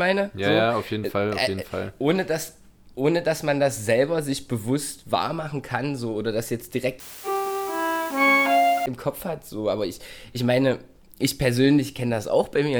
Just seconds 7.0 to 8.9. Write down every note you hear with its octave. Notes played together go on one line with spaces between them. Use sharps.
G4
E4
C#4 C#6
F5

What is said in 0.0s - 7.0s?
meine? Ja, so, ja, auf jeden Fall, auf jeden äh, Fall. Ohne dass, ohne dass man das selber sich bewusst wahr machen kann, so, oder das jetzt direkt